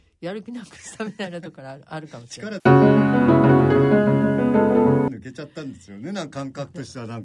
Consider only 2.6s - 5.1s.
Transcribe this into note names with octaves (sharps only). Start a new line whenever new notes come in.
C#3 F#4
G#3
G#3
B3
C#3 E4
C#3
F#4
C#3
G#4
C#3
G#3
C#3
G#3
B3
G#3 A4
B3
A4
C#3